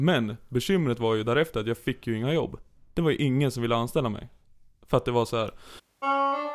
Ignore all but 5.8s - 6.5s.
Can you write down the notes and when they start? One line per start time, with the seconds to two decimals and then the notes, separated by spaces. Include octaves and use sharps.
6.03 C#4
6.33 D4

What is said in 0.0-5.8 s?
Men bekymret var ju därefter att jag fick ju inga jobb. Det var ju ingen som ville anställa mig. För att det var så här.